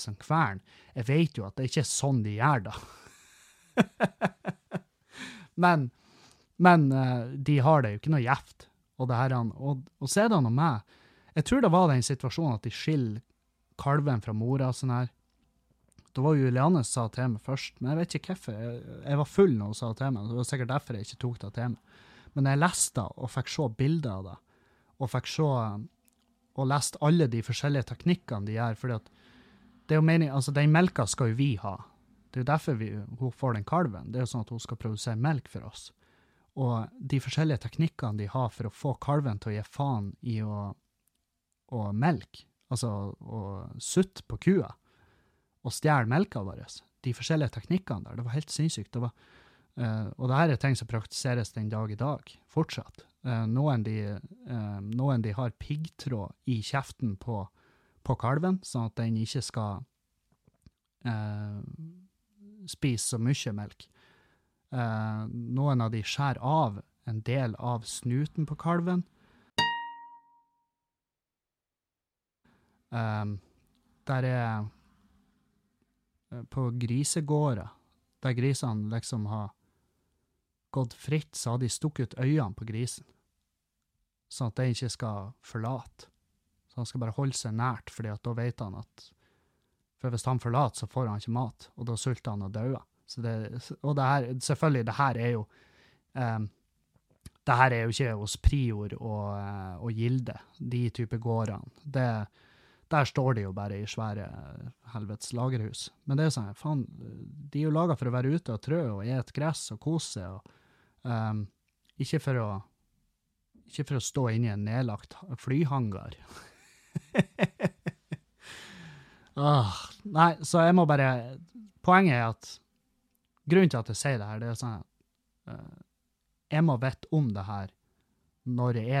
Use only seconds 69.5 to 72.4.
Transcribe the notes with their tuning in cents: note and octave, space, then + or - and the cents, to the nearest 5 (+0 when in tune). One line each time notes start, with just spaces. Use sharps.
A#5 +15